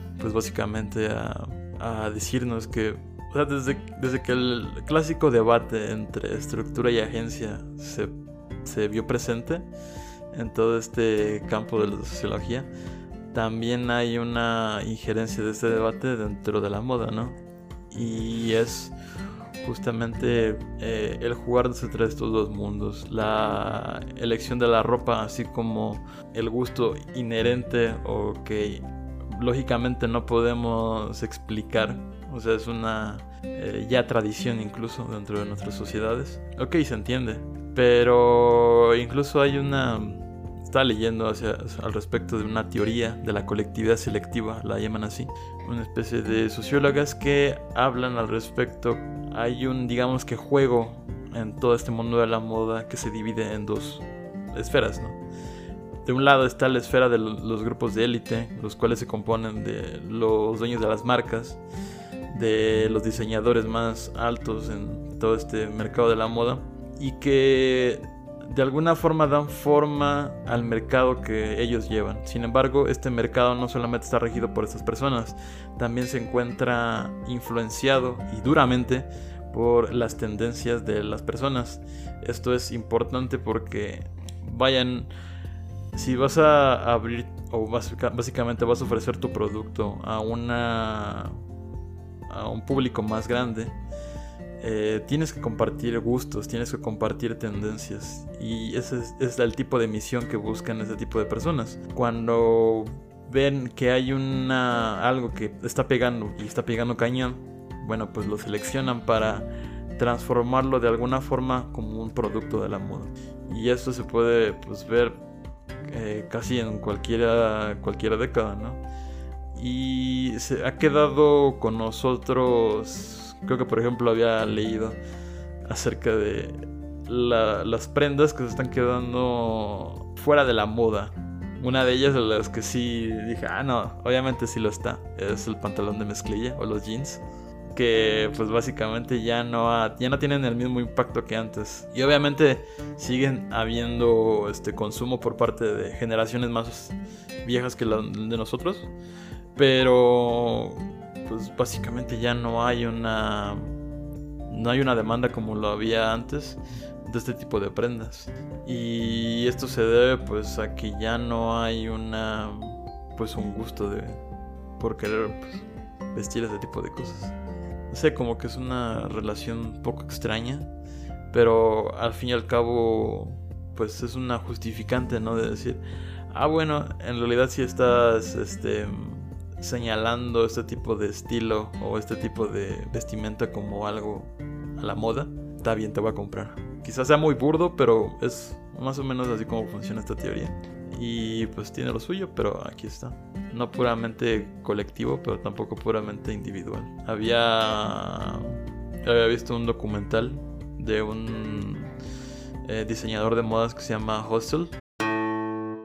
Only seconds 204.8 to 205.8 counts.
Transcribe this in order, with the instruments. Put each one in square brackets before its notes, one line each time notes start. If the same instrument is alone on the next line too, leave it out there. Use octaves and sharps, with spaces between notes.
[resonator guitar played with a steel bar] A2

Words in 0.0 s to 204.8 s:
pues básicamente a, a decirnos que, o sea, desde, desde que el clásico debate entre estructura y agencia se, se vio presente en todo este campo de la sociología, también hay una injerencia de este debate dentro de la moda, ¿no? Y es justamente eh, el jugar entre estos dos mundos, la elección de la ropa, así como el gusto inherente o que lógicamente no podemos explicar, o sea, es una eh, ya tradición incluso dentro de nuestras sociedades. Ok, se entiende, pero incluso hay una estaba leyendo hacia, al respecto de una teoría de la colectividad selectiva, la llaman así, una especie de sociólogas que hablan al respecto. Hay un, digamos que juego en todo este mundo de la moda que se divide en dos esferas, ¿no? De un lado está la esfera de los grupos de élite, los cuales se componen de los dueños de las marcas, de los diseñadores más altos en todo este mercado de la moda y que de alguna forma dan forma al mercado que ellos llevan. Sin embargo, este mercado no solamente está regido por estas personas, también se encuentra influenciado y duramente por las tendencias de las personas. Esto es importante porque vayan, si vas a abrir o básicamente vas a ofrecer tu producto a una a un público más grande, eh, tienes que compartir gustos, tienes que compartir tendencias. Y ese es, el tipo de misión que buscan ese tipo de personas. Cuando ven que hay una algo que está pegando y está pegando cañón, bueno, pues lo seleccionan para transformarlo de alguna forma como un producto de la moda. Y esto se puede pues, ver eh, casi en cualquiera, cualquiera década, ¿no? Y se ha quedado con nosotros Creo que por ejemplo había leído acerca de las prendas que se están quedando fuera de la moda. Una de ellas de las que sí dije, ah, no, obviamente sí lo está. Es el pantalón de mezclilla o los jeans. Que pues básicamente ya no, ya no tienen el mismo impacto que antes. Y obviamente siguen habiendo este consumo por parte de generaciones más viejas que la de nosotros. Pero pues básicamente ya no hay una no hay una demanda como lo había antes de este tipo de prendas. Y esto se debe pues a que ya no hay una pues un gusto de por querer pues, vestir ese tipo de cosas. No sé como que es una relación un poco extraña pero al fin y al cabo pues es una justificante no de decir ah bueno en realidad si estás este señalando este tipo de estilo o este tipo de vestimenta como algo a la moda, está bien, te voy a comprar. Quizás sea muy burdo, pero es más o menos así como funciona esta teoría. Y pues tiene lo suyo, pero aquí está. No puramente colectivo, pero tampoco puramente individual. Había, había visto un documental de un eh, diseñador de modas que se llama Hustle.